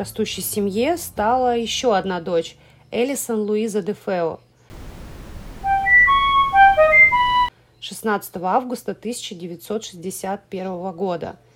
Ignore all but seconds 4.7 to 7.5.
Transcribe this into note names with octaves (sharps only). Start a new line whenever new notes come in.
G5
B6
C#6
G5
D#5
C7
B5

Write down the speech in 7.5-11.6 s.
16 августа 1961 года.